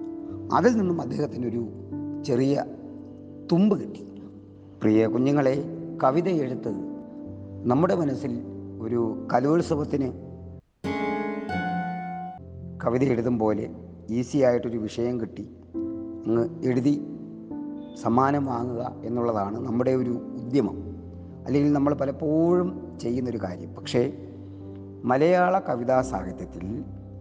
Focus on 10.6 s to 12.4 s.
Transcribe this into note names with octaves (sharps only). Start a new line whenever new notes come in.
G#3 A3 C#4 D4
F3 F#5